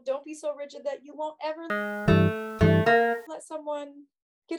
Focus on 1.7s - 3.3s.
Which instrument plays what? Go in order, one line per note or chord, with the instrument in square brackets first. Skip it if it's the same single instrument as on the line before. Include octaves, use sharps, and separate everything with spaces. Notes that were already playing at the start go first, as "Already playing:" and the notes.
Already playing: [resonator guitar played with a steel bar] G#3
[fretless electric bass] G2 E3 G3 [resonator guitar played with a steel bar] A3
[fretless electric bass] G2 E3 G3 [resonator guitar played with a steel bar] A3
[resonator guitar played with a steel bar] A#3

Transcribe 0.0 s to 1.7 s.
don't be so rigid that you won't ever